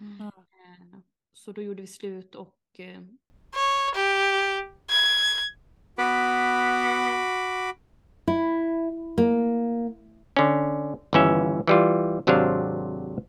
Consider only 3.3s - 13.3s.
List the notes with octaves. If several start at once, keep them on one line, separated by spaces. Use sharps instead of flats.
C#5
G4
G#6
B3 F#4 B5 D6
E4
A#3
D3 C#4
G1 D#2 E3 C#4 E5
E3 G3 F4
G#1 C3 F#3 D4 C5 F5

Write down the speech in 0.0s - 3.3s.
Mm. Eh, Så då gjorde vi slut och eh,